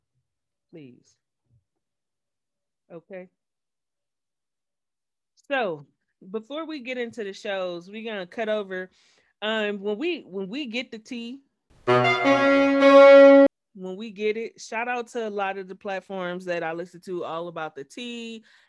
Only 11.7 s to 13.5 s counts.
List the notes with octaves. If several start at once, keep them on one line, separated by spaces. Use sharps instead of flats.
B2
F5
C#4
C#4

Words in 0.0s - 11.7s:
Please. Okay. So before we get into the shows, we're gonna cut over. Um, when we when we get the tea,